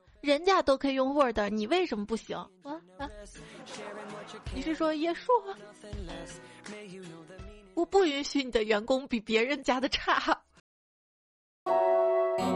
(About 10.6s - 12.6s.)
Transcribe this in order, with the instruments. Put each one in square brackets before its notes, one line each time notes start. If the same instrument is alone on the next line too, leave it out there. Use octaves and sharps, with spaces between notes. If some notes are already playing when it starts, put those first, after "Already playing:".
[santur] F#4 C#5 A#5 [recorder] E5
[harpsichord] F#3 A#3 C4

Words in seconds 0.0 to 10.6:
人家都可以用 Word，你为什么不行？啊啊！你是说椰树？我不允许你的员工比别人家的差，